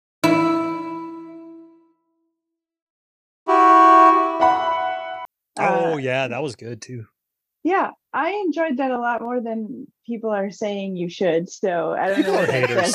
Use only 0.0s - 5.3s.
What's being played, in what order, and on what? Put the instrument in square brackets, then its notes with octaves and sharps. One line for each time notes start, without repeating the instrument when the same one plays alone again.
[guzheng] E4
[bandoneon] E4 F#4 G4
[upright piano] E5 F#5 B5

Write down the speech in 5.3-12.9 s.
oh Uh, yeah, that was good too. yeah, I enjoyed that a lot more than people are saying you should. So I don't People know are what that haters.